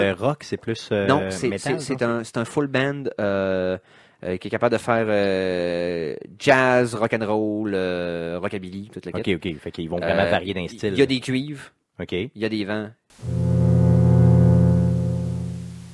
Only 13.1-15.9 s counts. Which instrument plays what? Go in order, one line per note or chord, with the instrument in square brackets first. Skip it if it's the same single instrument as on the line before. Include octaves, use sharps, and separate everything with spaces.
[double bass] F2 B2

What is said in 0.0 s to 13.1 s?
euh, rock, c'est plus euh, non, c'est, c'est, un, c'est un full band, euh, euh, qui est capable de faire euh, jazz, rock and roll, euh, rockabilly, toute la Ok, quête. ok. Fait qu'ils vont vraiment varier d'un style. Il y a des cuivres, Ok, il y a des vents,